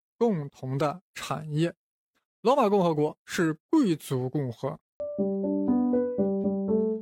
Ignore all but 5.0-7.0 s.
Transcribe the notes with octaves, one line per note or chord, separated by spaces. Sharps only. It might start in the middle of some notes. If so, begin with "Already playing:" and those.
Already playing: D5
G3
D4
B3
B4
G3
G3
A3